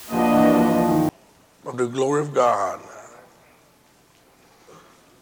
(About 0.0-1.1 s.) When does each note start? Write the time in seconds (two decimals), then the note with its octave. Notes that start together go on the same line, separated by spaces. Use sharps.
0.12 F3 A#3 D4 F#4 B4 D#5
0.32 E3
0.54 F3
0.75 F3
0.88 D#3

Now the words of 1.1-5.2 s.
of the glory of God.